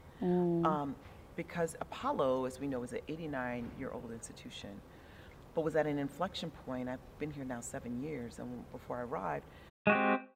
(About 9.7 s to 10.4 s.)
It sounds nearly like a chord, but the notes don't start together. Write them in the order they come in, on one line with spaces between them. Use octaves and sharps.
G#3 F#4 G4 C4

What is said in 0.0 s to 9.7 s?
Mm. Um, because Apollo, as we know, is an 89 year old institution, but was at an inflection point. I've been here now seven years, and before I arrived,